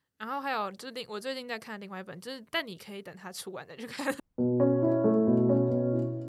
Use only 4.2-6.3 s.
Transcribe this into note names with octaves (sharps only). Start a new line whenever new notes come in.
B2
C#4
E4
A3
B2
C#4
B2
E4